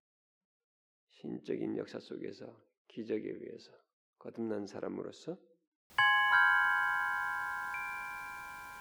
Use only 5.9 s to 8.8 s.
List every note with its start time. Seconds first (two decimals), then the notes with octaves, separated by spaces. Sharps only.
5.98 G#5 C6 G#6 A6 C#7 F#7
6.31 B5 F6 G6 G#6
7.74 D7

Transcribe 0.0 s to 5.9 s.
신적인 역사 속에서 기적에 의해서 거듭난 사람으로서